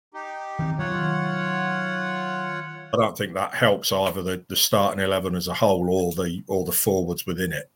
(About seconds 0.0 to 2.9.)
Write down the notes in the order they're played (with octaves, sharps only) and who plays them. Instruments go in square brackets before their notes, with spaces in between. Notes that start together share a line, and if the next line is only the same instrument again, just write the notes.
[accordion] D#4 G4
[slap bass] D#3 C4
[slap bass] D#3 F#3 [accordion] F4 C#5 F#5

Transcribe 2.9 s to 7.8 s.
I don't think that helps either the, the starting eleven as a whole or the or the forwards within it.